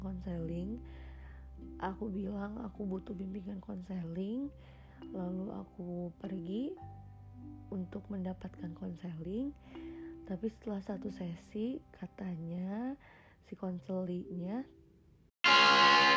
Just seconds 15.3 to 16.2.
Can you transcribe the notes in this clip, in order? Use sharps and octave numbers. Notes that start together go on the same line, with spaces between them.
C#4 F4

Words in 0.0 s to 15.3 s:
konseling. Aku bilang aku butuh bimbingan konseling lalu aku pergi untuk mendapatkan konseling tapi setelah satu sesi katanya si konselinya